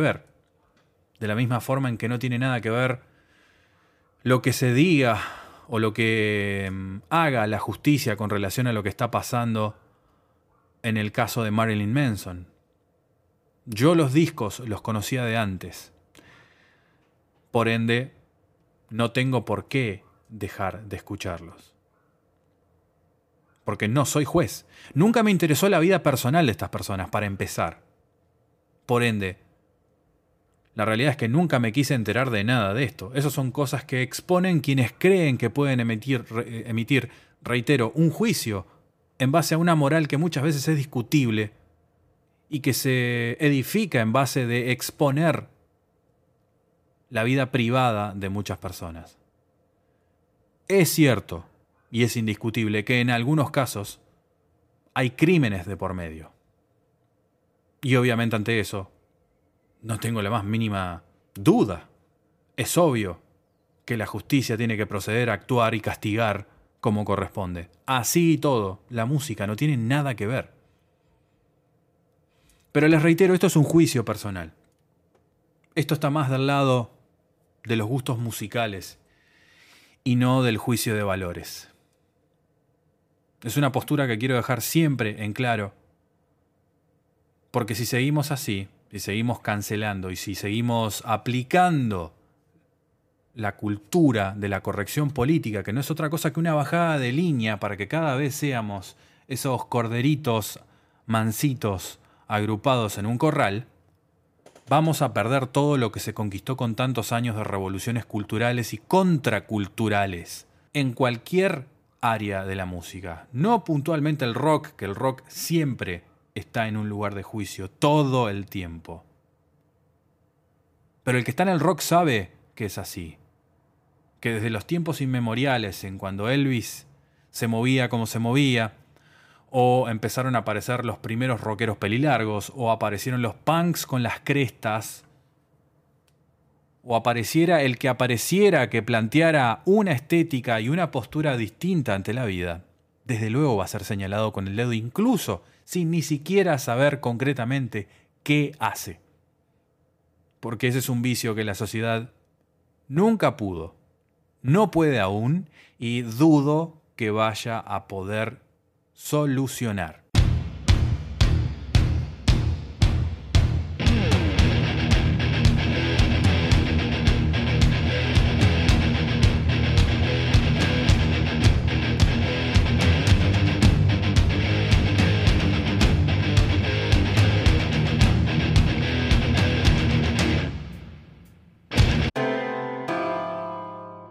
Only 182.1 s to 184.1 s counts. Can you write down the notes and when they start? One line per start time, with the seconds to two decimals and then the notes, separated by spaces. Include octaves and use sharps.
182.16 C3 A3 B3 C4
182.88 G#2 F3 E4 G4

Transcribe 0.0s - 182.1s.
ver. De la misma forma en que no tiene nada que ver lo que se diga o lo que mm, haga la justicia con relación a lo que está pasando en el caso de Marilyn Manson. Yo los discos los conocía de antes. Por ende, no tengo por qué dejar de escucharlos. Porque no soy juez. Nunca me interesó la vida personal de estas personas, para empezar. Por ende, la realidad es que nunca me quise enterar de nada de esto. Esas son cosas que exponen quienes creen que pueden emitir, emitir, reitero, un juicio en base a una moral que muchas veces es discutible y que se edifica en base de exponer la vida privada de muchas personas. Es cierto, y es indiscutible, que en algunos casos hay crímenes de por medio. Y obviamente ante eso, no tengo la más mínima duda. Es obvio que la justicia tiene que proceder a actuar y castigar como corresponde. Así y todo, la música no tiene nada que ver. Pero les reitero, esto es un juicio personal. Esto está más del lado de los gustos musicales y no del juicio de valores. Es una postura que quiero dejar siempre en claro, porque si seguimos así, si seguimos cancelando y si seguimos aplicando la cultura de la corrección política, que no es otra cosa que una bajada de línea para que cada vez seamos esos corderitos mansitos agrupados en un corral, vamos a perder todo lo que se conquistó con tantos años de revoluciones culturales y contraculturales en cualquier área de la música. No puntualmente el rock, que el rock siempre está en un lugar de juicio todo el tiempo. Pero el que está en el rock sabe que es así. Que desde los tiempos inmemoriales, en cuando Elvis se movía como se movía, o empezaron a aparecer los primeros rockeros pelilargos, o aparecieron los punks con las crestas, o apareciera el que apareciera que planteara una estética y una postura distinta ante la vida, desde luego va a ser señalado con el dedo incluso sin ni siquiera saber concretamente qué hace. Porque ese es un vicio que la sociedad nunca pudo, no puede aún y dudo que vaya a poder solucionar.